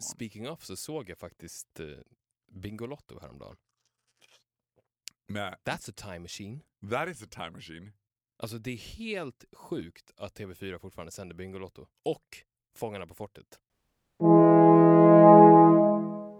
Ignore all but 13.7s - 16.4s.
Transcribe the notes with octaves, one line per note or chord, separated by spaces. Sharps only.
E3 G#3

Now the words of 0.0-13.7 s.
Speaking of så såg jag faktiskt eh, Bingolotto häromdagen. Men That's a time machine. that is a time machine. Alltså det är helt sjukt att TV4 fortfarande sänder Bingolotto. Och Fångarna på fortet.